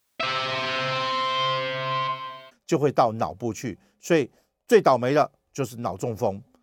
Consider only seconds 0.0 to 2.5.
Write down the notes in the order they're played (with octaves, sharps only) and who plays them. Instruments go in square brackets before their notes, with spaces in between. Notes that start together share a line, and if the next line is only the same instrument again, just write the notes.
[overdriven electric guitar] C5 E5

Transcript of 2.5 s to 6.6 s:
就会到脑部去。所以最倒霉的就是脑中风。